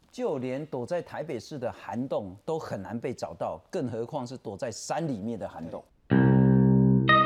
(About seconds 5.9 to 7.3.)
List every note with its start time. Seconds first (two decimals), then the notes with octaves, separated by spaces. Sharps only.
6.12 C2
7.09 D#5